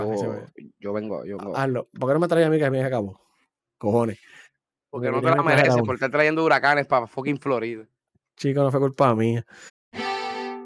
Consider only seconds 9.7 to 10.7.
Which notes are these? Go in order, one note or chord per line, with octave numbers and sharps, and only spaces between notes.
B3 G4 A4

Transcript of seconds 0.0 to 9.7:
ahí se Yo, ve. yo vengo, yo vengo. Hazlo. ¿Por qué no me traes a mí que a mí se acabó? Cojones. Porque porque no te la mereces por estar trayendo huracanes para fucking Florida. Chico, no fue culpa mía.